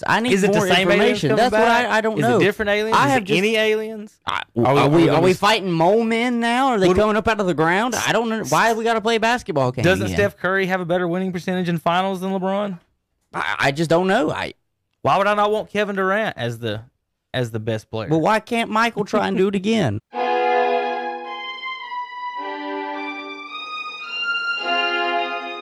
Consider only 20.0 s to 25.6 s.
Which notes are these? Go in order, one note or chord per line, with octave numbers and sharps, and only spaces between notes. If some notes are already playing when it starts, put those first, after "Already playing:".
B3 F4 G#4 G#5
C6
B5
D4 G4
D6
D#6
F6
C4 F4 G#4
D#6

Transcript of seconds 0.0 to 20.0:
I need Is it the more same information. That's what? I, I don't is know. different aliens? I is have just, any aliens? are, we- we, are are, we fighting mole men now? Are they coming up out of the ground? I don't know. Why we got to play a basketball game? Doesn't again? Steph Curry have a better winning percentage in finals than LeBron? I, I just don't know. I Why would I not want Kevin Durant as the as the best player? but why can't Michael try and do it again?